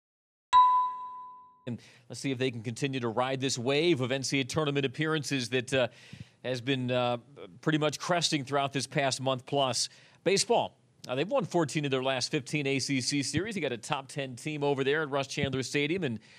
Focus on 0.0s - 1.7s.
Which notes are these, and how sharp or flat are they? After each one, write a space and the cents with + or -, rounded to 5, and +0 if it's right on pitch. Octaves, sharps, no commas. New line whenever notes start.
B5 +25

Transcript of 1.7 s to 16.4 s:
And let's see if they can continue to ride this wave of NCAA tournament appearances that uh, has been uh, pretty much cresting throughout this past month plus. Baseball uh, they've won 14 of their last 15 ACC series. You got a top 10 team over there at Russ Chandler Stadium and